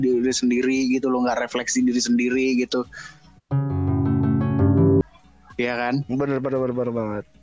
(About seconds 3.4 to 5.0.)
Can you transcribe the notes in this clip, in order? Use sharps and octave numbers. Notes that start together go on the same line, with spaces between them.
C#3
F#2
A2
A3
A3
C#4
G2
E3